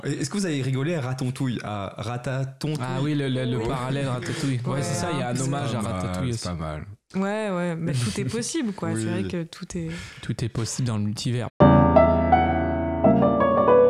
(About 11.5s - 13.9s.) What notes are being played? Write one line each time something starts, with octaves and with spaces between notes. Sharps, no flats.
E2 C#3 G3 D5
E5
F#5
C#3 G3 A#3 E5
D5
C#5
D5
B4